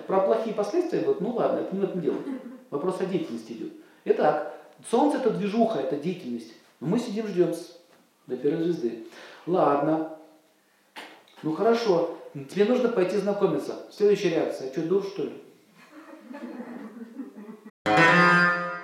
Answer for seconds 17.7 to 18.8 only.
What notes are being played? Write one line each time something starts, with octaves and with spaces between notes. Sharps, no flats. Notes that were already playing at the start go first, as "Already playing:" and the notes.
G#2
E3
F3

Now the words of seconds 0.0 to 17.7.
Про плохие последствия, вот, ну ладно, это не в этом дело. Вопрос о деятельности идет. Итак, солнце это движуха, это деятельность. Но мы сидим, ждем до первой звезды. Ладно. Ну хорошо, тебе нужно пойти знакомиться. Следующая реакция. Что, дур, что ли?